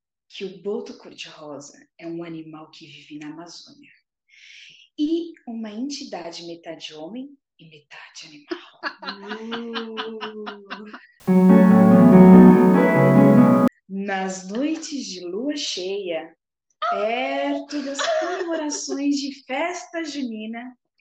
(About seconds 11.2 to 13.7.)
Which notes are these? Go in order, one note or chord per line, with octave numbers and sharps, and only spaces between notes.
F#3
A3 C#4 F#4 A4
A2
E3 B3
F#3
B3 D#4 A4
F#3
C#4 E4 B4
C#3
G#3 C#4
B2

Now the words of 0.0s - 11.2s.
que o boto cor-de-rosa é um animal que vive na Amazônia e uma entidade metade homem e metade animal. Uh,